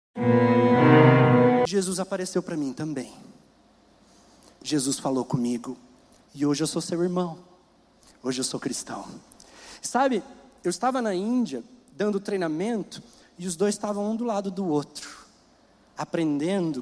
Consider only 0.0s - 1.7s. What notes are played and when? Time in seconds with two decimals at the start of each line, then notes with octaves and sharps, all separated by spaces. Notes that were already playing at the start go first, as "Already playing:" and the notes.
0.18 A#2 B3
0.74 C3 D#3
1.28 B2 B3